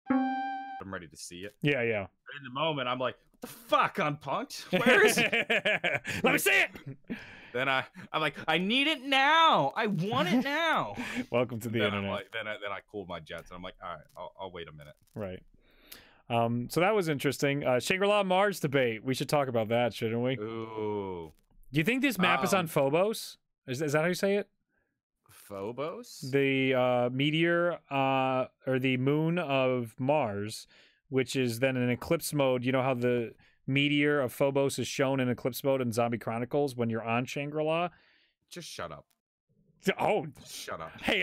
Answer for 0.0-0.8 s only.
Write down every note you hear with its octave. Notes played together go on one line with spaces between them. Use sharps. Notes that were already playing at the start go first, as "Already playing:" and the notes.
C4 C#4 G5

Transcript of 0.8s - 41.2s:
i'm ready to see it. Yeah yeah. But in the moment i'm like the fuck unpunked where is it? Let me see it. Then i i'm like i need it now. I want it now. Welcome to the then internet. like then i then i cooled my jets and i'm like all right i'll, I'll wait a minute. Right. Um so that was interesting. Uh shangri-la mars debate. We should talk about that shouldn't we? Ooh. Do you think this map is on Um, phobos? Is, is that how you say it? Phobos? The uh, meteor uh, or the moon of Mars, which is then in eclipse mode. You know how the meteor of Phobos is shown in Eclipse mode in Zombie Chronicles when you're on Shangri La. Just shut up. Oh, Shut up. hey,